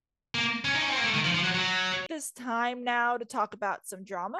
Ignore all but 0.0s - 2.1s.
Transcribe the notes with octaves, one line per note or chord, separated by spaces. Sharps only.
A#3
C#4
D#4
C#4
C4
A#3
A3
D#3
F3
F3
F#3
F#3